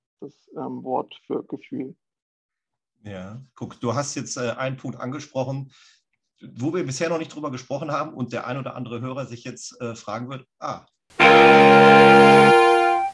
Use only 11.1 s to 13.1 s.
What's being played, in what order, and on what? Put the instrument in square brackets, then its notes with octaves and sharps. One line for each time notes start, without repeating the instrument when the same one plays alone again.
[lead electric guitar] C#2 [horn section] F4 [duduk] A#4 [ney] G5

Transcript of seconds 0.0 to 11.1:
das ähm, Wort für Gefühl. Ja, guck, du hast jetzt äh, einen Punkt angesprochen, wo wir bisher noch nicht drüber gesprochen haben und der ein oder andere Hörer sich jetzt äh, fragen wird, ah,